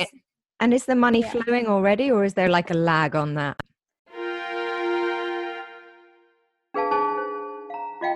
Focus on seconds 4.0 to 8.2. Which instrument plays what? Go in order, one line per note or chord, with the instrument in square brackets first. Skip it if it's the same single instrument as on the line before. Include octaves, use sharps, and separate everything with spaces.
[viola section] F4 A#4 G5
[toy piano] D4 G#4 B4 F5 A5
D#4 G#4 C5 A5
C5
F5 A#5
F4 D#5 F5 G5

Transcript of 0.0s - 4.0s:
like and is the money Yeah. flowing already or is there like a lag on that?